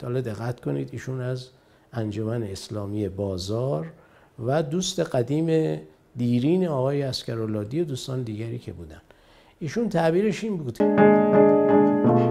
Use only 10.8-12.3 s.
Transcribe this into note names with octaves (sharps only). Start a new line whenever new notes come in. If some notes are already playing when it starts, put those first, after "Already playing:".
Already playing: G#3 D4 G#4
G#3 D4 G#4
G#3 D4 G#4
G#3 D4 G#4
B2 A3 F4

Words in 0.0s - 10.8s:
حالا دقت کنید ایشون از انجمن اسلامی بازار و دوست قدیم دیرین آقای اسکرالادی و دوستان دیگری که بودن. ایشون تعبیرش این بود